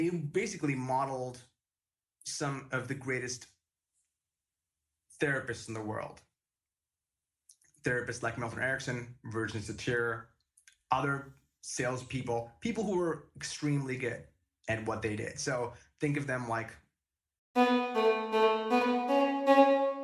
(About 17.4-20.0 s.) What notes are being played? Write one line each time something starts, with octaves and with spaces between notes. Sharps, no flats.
B3
A3
A3
B3
C#4
C#4